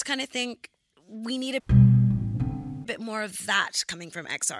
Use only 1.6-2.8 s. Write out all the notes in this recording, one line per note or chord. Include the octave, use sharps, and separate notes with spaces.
B2 G3
A1
D3 C4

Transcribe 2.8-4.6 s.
bit more of that coming from XR